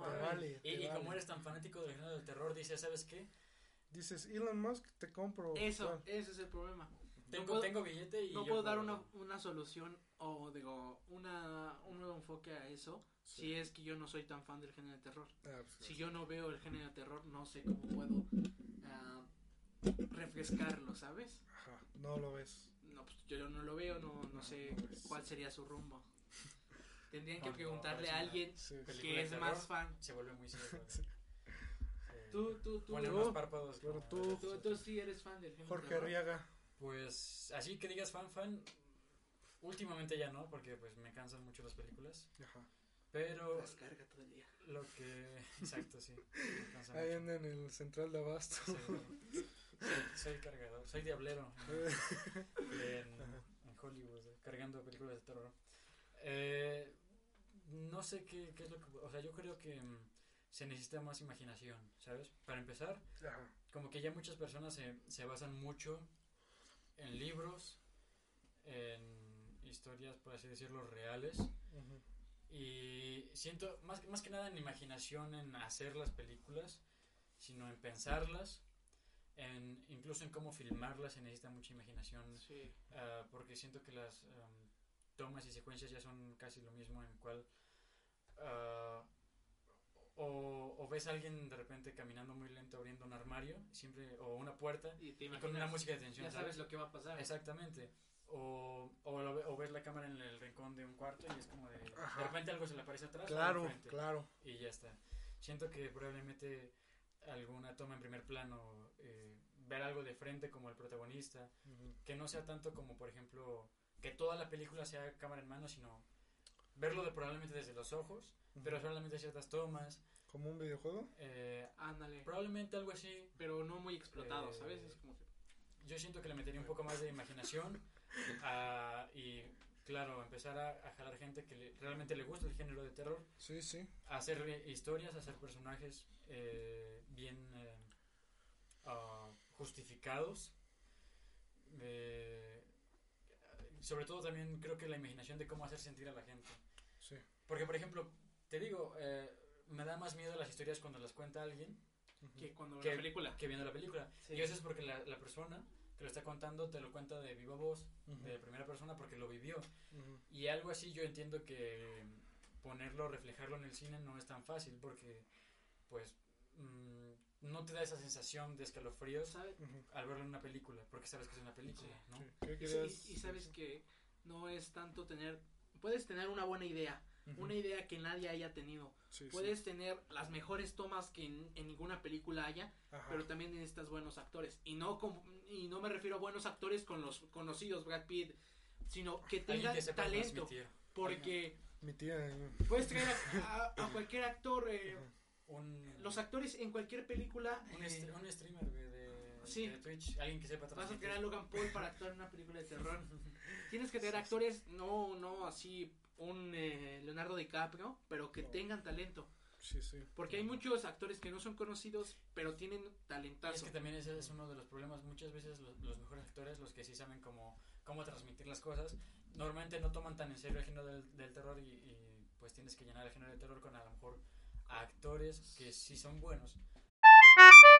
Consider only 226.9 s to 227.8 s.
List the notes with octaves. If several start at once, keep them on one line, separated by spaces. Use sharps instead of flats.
A5
C6
F#4
D6
D5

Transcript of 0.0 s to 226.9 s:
vale, Y, como eres tan fanático del género del terror, dices, ¿sabes qué? Dices, Elon Musk, te compro. Eso, tal. ese es el problema. Tengo, puedo- tengo billete y. no yo puedo dar puedo- una, una solución o digo una un nuevo enfoque a eso Sí. si es que yo no soy tan fan del género de terror Ah, pues, si yo no veo el género de terror no sé cómo puedo ah, refrescarlo sabes Ajá, no lo ves. no pues yo no lo veo no no No, sé no cuál sería su rumbo tendrían que preguntarle a alguien Sí. que es terror, más fan Se vuelve muy ciego. Sí. Tú tú tú unos párpados. pero como tú- tú, tú sí eres fan del género Jorge Arriaga. Pues así que digas fan fan. Últimamente ya no, porque pues me cansan mucho las películas. Ajá. Pero las carga todo el día lo que. Exacto, sí. Me Ahí anda en el central de Abasto. Sí, soy, soy cargador, soy diablero en, en Hollywood, eh, cargando películas de terror. Eh, no sé qué, qué es lo que... O sea, yo creo que mm, se necesita más imaginación, ¿sabes? Para empezar, Ajá. como que ya muchas personas se, se basan mucho en libros, en historias, por así decirlo, reales. Y siento, más, más que nada en imaginación, en hacer las películas, sino en pensarlas, en incluso en cómo filmarlas se necesita mucha imaginación, sí ah, porque siento que las am, tomas y secuencias ya son casi lo mismo en cual ah, o, o ves a alguien de repente caminando muy lento abriendo un armario, siempre o una puerta y te y con imaginas una música de tensión, ya sabes lo que va a pasar Exactamente. O, o, lo o ves la cámara en el rincón de un cuarto y es como de... Ajá. De repente algo se le aparece atrás. Claro, claro. Y ya está. Siento que probablemente alguna toma en primer plano, eh, ver algo de frente como el protagonista, Ujú. que no sea tanto como, por ejemplo, que toda la película sea cámara en mano, sino verlo de probablemente desde los ojos, pero solamente ciertas tomas. ¿Como un videojuego? eh, ándale probablemente algo así. pero no muy explotado, Eh, ¿sabes? Es como que yo siento que le metería un poco más de imaginación a- y claro empezar a, a jalar gente que le- realmente le gusta el género de terror Sí, sí. a hacer historias a hacer personajes eh, bien eh, ah, justificados Eh, sobre todo también creo que la imaginación de cómo hacer sentir a la gente Sí. porque por ejemplo te digo eh, me da más miedo las historias cuando las cuenta alguien que cuando que, la película que viendo la película Sí. y eso es porque la, la persona que lo está contando te lo cuenta de viva voz, de primera persona, porque lo vivió. Y algo así yo entiendo que ponerlo, reflejarlo en el cine no es tan fácil, porque pues mm, no te da esa sensación de escalofríos ¿sabes? Ujú. al verlo en una película, porque sabes que es una película, ¿no? Sí. ¿Qué Y, sabes que no es tanto tener puedes tener una buena idea una idea que nadie haya tenido. Sí, sí. Puedes tener las mejores tomas que en, en ninguna película haya, Ajá. pero también necesitas buenos actores. Y no con- y no me refiero a buenos actores con los conocidos, Brad Pitt, sino que tengan que talento. Porque Mi tía. eh, puedes traer a, a- a cualquier actor. eh. Un, los actores en cualquier película. un, eh, un streamer güey, de, Sí. de Twitch. Alguien que sepa Vas a Logan Paul para actuar en una película de terror. Tienes que tener actores, no, no así un eh, Leonardo DiCaprio, pero que No. tengan talento. Sí, sí. Porque hay muchos actores que no son conocidos, pero tienen Y es talentazo. que también ese es uno de los problemas. Muchas veces los, los mejores actores, los que sí saben cómo, cómo transmitir las cosas, normalmente no toman tan en serio el género del, del terror y, y, pues tienes que llenar el género del terror con a lo mejor actores que sí son buenos,